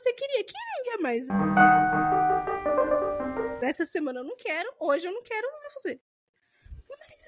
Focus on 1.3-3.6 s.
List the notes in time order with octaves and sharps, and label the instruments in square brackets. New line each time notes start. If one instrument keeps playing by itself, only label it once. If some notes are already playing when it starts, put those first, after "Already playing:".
Already playing: [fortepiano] G2
D#3
[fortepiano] D#3 [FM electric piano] F#5
[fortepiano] D#3
D#3
G4
G4
G4
[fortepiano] D4 [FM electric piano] D5
[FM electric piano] C5
[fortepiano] D4
[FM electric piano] D5
[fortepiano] G4
C4
A#4